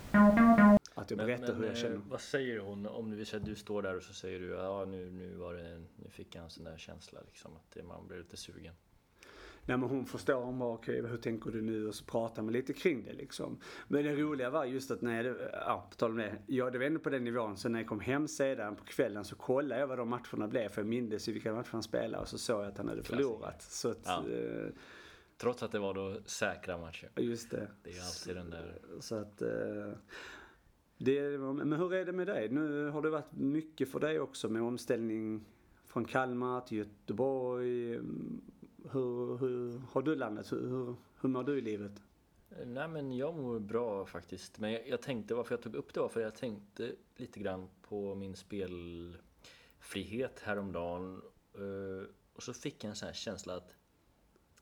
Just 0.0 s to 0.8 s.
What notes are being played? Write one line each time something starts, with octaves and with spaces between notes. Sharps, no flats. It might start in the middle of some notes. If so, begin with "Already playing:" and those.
G#3
A#3
G#3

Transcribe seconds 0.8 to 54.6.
Att jag berättar men, hur jag eh, känner. Vad säger hon om du, att du står där och så säger du ja nu, nu, var det, nu fick jag en sån där känsla liksom att man blir lite sugen? Nej men hon förstår, hon bara okej hur tänker du nu? Och så pratar man lite kring det liksom. Men det roliga var just att när jag, ja på tal om det. Ja det var ändå på den nivån. Så när jag kom hem sedan på kvällen så kollade jag vad de matcherna blev. För jag mindes ju vilka matcher han spelade och så såg jag att han hade förlorat. Så att, Ja. eh, Trots att det var då säkra matcher. just det. Det är alltid den där... Så att... eh, Det, men hur är det med dig? Nu har det varit mycket för dig också med omställning från Kalmar till Göteborg. Hur, hur har du landat? Hur, hur, mår du i livet? Nej men jag mår bra faktiskt. Men jag, jag tänkte, varför jag tog upp det var för jag tänkte lite grann på min spelfrihet häromdagen. Eh, Och så fick jag en sån här känsla att